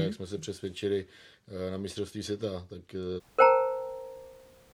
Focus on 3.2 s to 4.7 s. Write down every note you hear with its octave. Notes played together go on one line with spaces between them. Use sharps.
A#4 C5 G5 A5 A#5